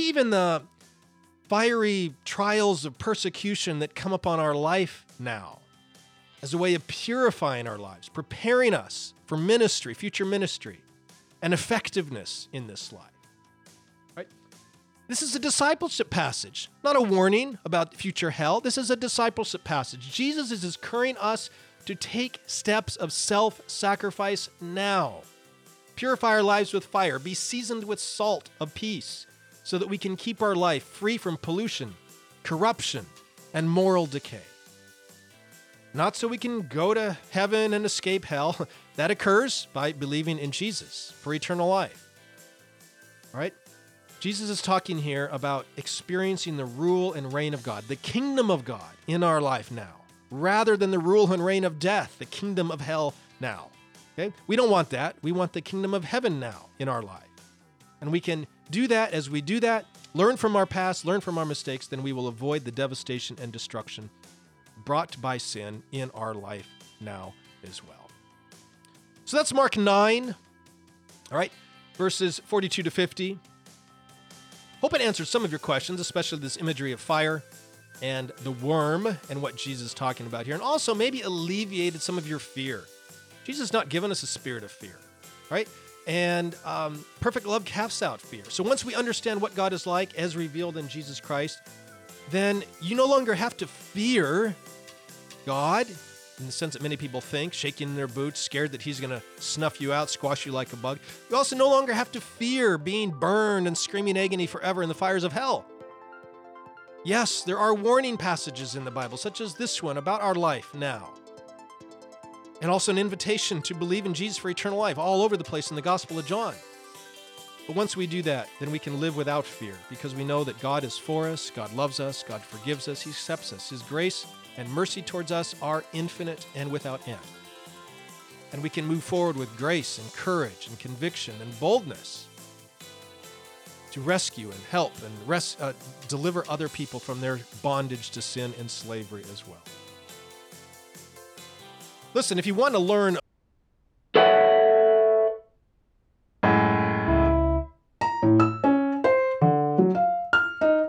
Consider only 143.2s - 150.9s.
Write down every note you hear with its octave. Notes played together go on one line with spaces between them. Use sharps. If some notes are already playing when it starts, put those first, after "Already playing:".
A4 B4 C#5 E5 F#5
F#2 A2 G#3
C#2 E4
A#5
A2
E6
C#4
C5
D3
F#3
F5
F6
D#4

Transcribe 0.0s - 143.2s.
even the fiery trials of persecution that come upon our life now as a way of purifying our lives, preparing us for ministry, future ministry, and effectiveness in this life. Right? This is a discipleship passage, not a warning about future hell. This is a discipleship passage. Jesus is encouraging us to take steps of self sacrifice now. Purify our lives with fire, be seasoned with salt of peace, so that we can keep our life free from pollution, corruption, and moral decay. Not so we can go to heaven and escape hell. That occurs by believing in Jesus for eternal life. All right? Jesus is talking here about experiencing the rule and reign of God, the kingdom of God in our life now, rather than the rule and reign of death, the kingdom of hell now. Okay? We don't want that. We want the kingdom of heaven now in our life. And we can do that as we do that, learn from our past, learn from our mistakes, then we will avoid the devastation and destruction brought by sin in our life now as well. So that's Mark 9. All right, verses 42 to 50. Hope it answers some of your questions, especially this imagery of fire and the worm and what Jesus is talking about here, and also maybe alleviated some of your fear Jesus has not given us a spirit of fear, right? And um, perfect love casts out fear. So once we understand what God is like as revealed in Jesus Christ, then you no longer have to fear God. in the sense that many people think, shaking in their boots, scared that he's going to snuff you out, squash you like a bug. You also no longer have to fear being burned and screaming agony forever in the fires of hell. Yes, there are warning passages in the Bible, such as this one about our life now. And also an invitation to believe in Jesus for eternal life all over the place in the Gospel of John. But once we do that, then we can live without fear because we know that God is for us, God loves us, God forgives us, He accepts us. His grace and mercy towards us are infinite and without end. And we can move forward with grace and courage and conviction and boldness to rescue and help and res- uh, deliver other people from their bondage to sin and slavery as well. Listen, if you want to learn